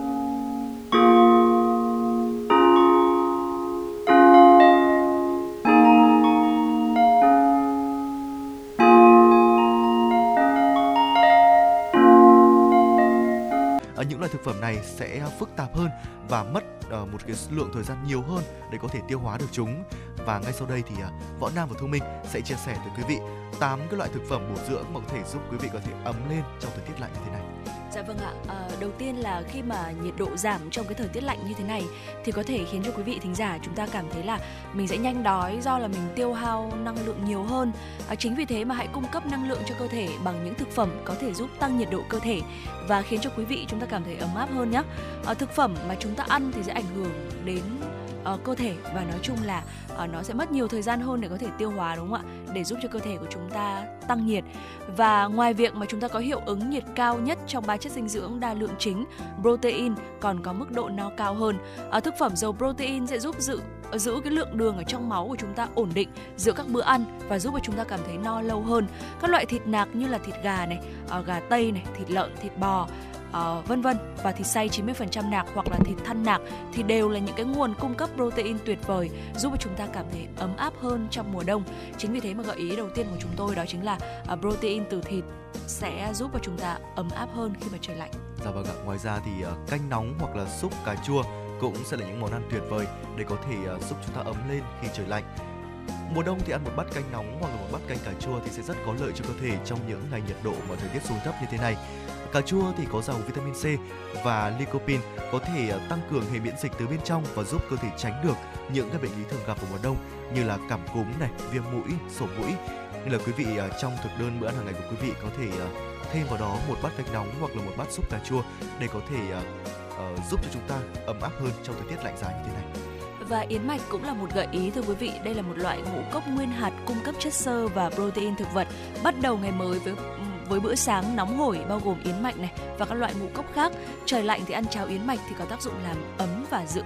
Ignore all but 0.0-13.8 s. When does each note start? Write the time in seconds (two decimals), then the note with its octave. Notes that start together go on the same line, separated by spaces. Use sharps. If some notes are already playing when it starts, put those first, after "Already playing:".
Already playing: A#3 C#4 G#4
0.92 A#3 F4 G#4 C#6
2.50 C#4 F4 G#4 A#5
2.76 C#6
3.02 A#5
4.07 C#4 F4 G#4 F5
4.34 F5
4.60 D#5
5.65 A#3 D#4 G#4 G#5
5.85 A#5
6.03 G#5
6.24 C#6
6.43 A#5
6.69 A#5
6.96 F5
7.22 C#4 G#4
8.79 A#3 F4 G#4 G#5
9.31 G#5
9.58 A#5
9.84 A#5
10.11 F5
10.37 C#4 D#5
10.41 G#4
10.56 F5
10.76 C#6
10.96 A#5
11.15 F5
11.23 D#5
11.30 F5
11.94 A#3 C#4 F4
12.72 F5
12.98 D#5
13.25 F5
13.51 C#4 G#4 F5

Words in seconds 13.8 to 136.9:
À, những loại thực phẩm này sẽ phức tạp hơn và mất một cái lượng thời gian nhiều hơn để có thể tiêu hóa được chúng. Và ngay sau đây thì võ nam và thu minh sẽ chia sẻ tới quý vị 8 cái loại thực phẩm bổ dưỡng mà có thể giúp quý vị có thể ấm lên trong thời tiết lạnh như thế này. Dạ vâng ạ. À, đầu tiên là khi mà nhiệt độ giảm trong cái thời tiết lạnh như thế này thì có thể khiến cho quý vị thính giả chúng ta cảm thấy là mình sẽ nhanh đói do là mình tiêu hao năng lượng nhiều hơn. À, chính vì thế mà hãy cung cấp năng lượng cho cơ thể bằng những thực phẩm có thể giúp tăng nhiệt độ cơ thể và khiến cho quý vị chúng ta cảm thấy ấm áp hơn nhé. À, ờ, thực phẩm mà chúng ta ăn thì sẽ ảnh hưởng đến uh, cơ thể và nói chung là uh, nó sẽ mất nhiều thời gian hơn để có thể tiêu hóa đúng không ạ? Để giúp cho cơ thể của chúng ta tăng nhiệt và ngoài việc mà chúng ta có hiệu ứng nhiệt cao nhất trong ba chất dinh dưỡng đa lượng chính, protein còn có mức độ no cao hơn. uh, thực phẩm dầu protein sẽ giúp giữ giữ cái lượng đường ở trong máu của chúng ta ổn định giữa các bữa ăn và giúp cho chúng ta cảm thấy no lâu hơn. Các loại thịt nạc như là thịt gà này, gà tây này, thịt lợn, thịt bò À, vân vân và thịt xay 90% nạc hoặc là thịt thăn nạc thì đều là những cái nguồn cung cấp protein tuyệt vời, giúp cho chúng ta cảm thấy ấm áp hơn trong mùa đông. Chính vì thế mà gợi ý đầu tiên của chúng tôi đó chính là à, protein từ thịt sẽ giúp cho chúng ta ấm áp hơn khi mà trời lạnh. Dạ vâng ạ. Ngoài ra thì à, canh nóng hoặc là súp, cà chua cũng sẽ là những món ăn tuyệt vời để có thể giúp chúng ta ấm lên khi trời lạnh. Mùa đông thì ăn một bát canh nóng hoặc là một bát canh cà chua thì sẽ rất có lợi cho cơ thể trong những ngày nhiệt độ mà thời tiết xuống thấp như thế này. Cà chua thì có giàu vitamin C và lycopene có thể ờ, tăng cường hệ miễn dịch từ bên trong và giúp cơ thể tránh được những các bệnh lý thường gặp vào mùa đông như là cảm cúm này, viêm mũi, sổ mũi. Nên là quý vị ờ, trong thực đơn bữa ăn hàng ngày của quý vị có thể ờ, thêm vào đó một bát canh nóng hoặc là một bát súp cà chua để có thể giúp cho chúng ta ấm áp hơn trong thời tiết lạnh giá như thế này. Và yến mạch cũng là một gợi ý thưa quý vị. Đây là một loại ngũ cốc nguyên hạt cung cấp chất xơ và protein thực vật. Bắt đầu ngày mới với ừ, với bữa sáng nóng hổi bao gồm yến mạch này và các loại ngũ cốc khác. Trời lạnh thì ăn cháo yến mạch thì có tác dụng làm ấm và giữ